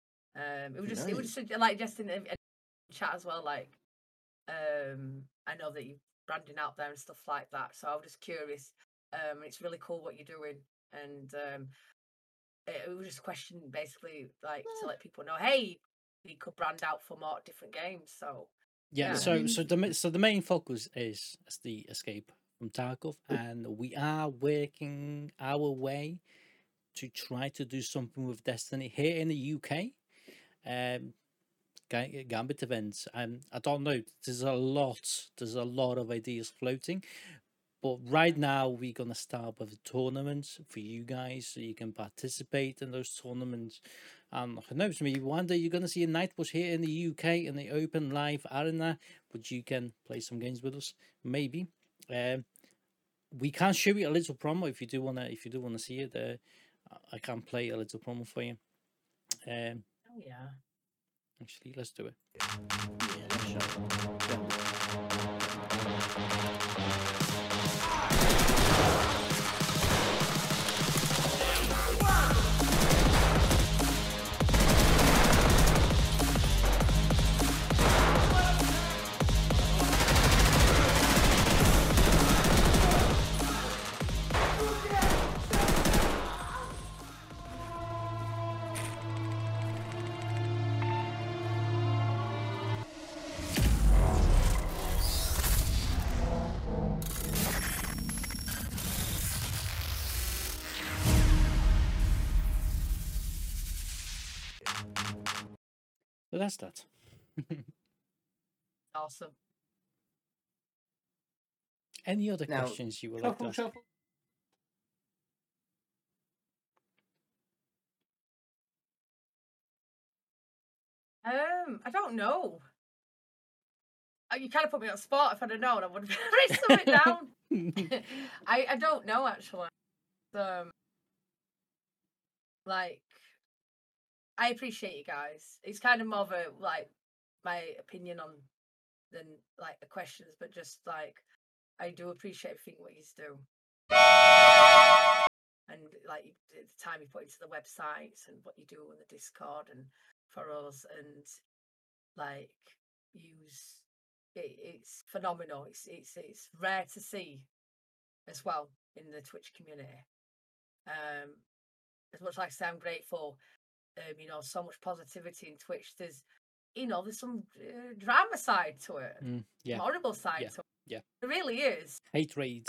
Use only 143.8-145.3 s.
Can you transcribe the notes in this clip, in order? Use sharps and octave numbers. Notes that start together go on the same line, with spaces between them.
D#5 E5 F#5 A5 C#6